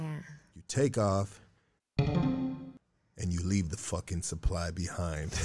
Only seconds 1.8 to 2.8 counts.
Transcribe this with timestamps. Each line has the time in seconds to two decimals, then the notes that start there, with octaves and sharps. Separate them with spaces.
1.99 C#3
2.07 D3
2.15 F3
2.23 C4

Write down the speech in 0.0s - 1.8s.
yeah. You take off